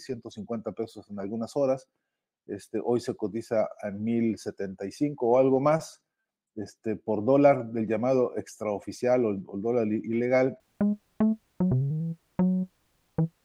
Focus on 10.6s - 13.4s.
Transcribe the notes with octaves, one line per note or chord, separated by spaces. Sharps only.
G#3
A3
F#3
C3
C#3
D#3
E3
F#3
E3